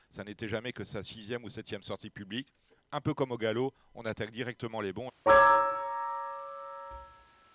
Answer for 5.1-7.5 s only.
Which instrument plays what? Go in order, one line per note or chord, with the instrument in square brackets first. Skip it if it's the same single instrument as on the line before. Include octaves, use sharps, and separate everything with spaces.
[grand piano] C#5 A#5 D6 E6 G#6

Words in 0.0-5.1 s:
Ça n'était jamais que sa sixième ou septième sortie publique. Un peu comme au galop, on attaque directement les bons.